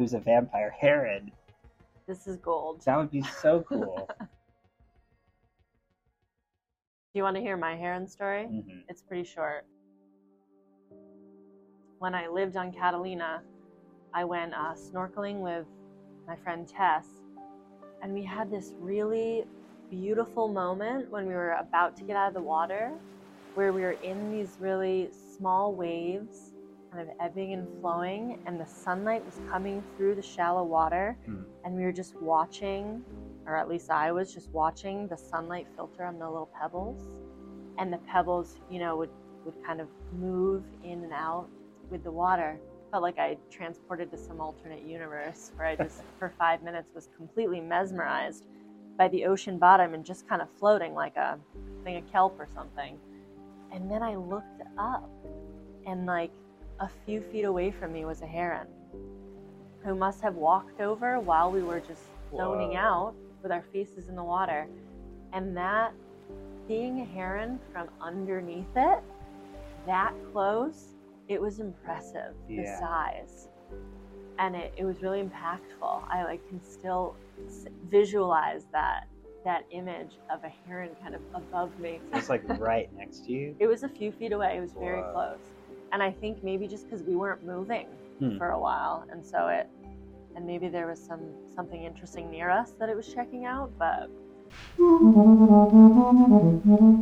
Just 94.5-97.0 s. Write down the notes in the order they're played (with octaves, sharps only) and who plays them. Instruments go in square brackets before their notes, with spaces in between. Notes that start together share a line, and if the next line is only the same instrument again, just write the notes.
[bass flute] F4
E4
A3
G#3
A3
A3
G#3
A3
B3
B3
G#3
E3
G#3
A3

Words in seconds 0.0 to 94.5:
Who's a vampire Herod. This is gold. That would be so cool. Do you want to hear my heron story? hmm It's pretty short. When I lived on Catalina, I went uh, snorkeling with my friend Tess, and we had this really beautiful moment when we were about to get out of the water, where we were in these really small waves, kind of ebbing and flowing, and the sunlight was coming through the shallow water, Hmm. and we were just watching, or at least I was just watching the sunlight filter on the little pebbles and the pebbles, you know, would, would kind of move in and out with the water. Felt like I transported to some alternate universe where I just, for five minutes, was completely mesmerized by the ocean bottom and just kind of floating like a thing of kelp or something. And then I looked up, and like a few feet away from me was a heron who must have walked over while we were just zoning Whoa. out with our faces in the water. And that seeing a heron from underneath it that close it was impressive the Yeah. size. And it, it was really impactful. I like can still s- visualize that that image of a heron kind of above me. It was like right next to you. it was a few feet away. It was very close. And i think maybe just because we weren't moving Hmm. for a while and so it and maybe there was some something interesting near us that it was checking out but